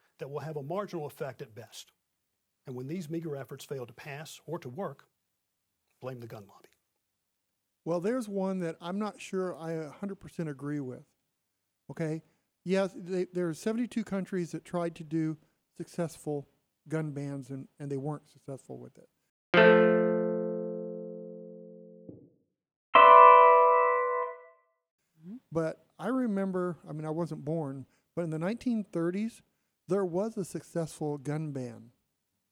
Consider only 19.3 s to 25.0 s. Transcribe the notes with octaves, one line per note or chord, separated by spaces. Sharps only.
F3 A3
B4 D5 E5 C6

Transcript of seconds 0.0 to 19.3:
that will have a marginal effect at best. And when these meager efforts fail to pass or to work, blame the gun lobby. Well, there's one that I'm not sure I 100% agree with. Okay? Yes, they, there are 72 countries that tried to do successful gun bans and, and they weren't successful with it.